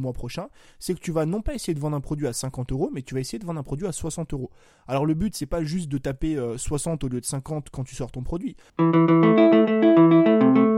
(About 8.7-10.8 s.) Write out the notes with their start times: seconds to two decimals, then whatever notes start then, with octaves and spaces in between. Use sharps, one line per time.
8.79 E3
8.93 E3
9.08 E3
9.23 A3
9.38 E4
9.52 A3
9.67 A3
9.82 E4
9.97 E3
10.11 E4
10.26 A3
10.41 C3
10.56 A3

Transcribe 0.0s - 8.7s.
mois prochain, c'est que tu vas non pas essayer de vendre un produit à 50 euros, mais tu vas essayer de vendre un produit à 60 euros. Alors le but, c'est pas juste de taper 60 euh, au lieu de 50 quand tu sors ton produit.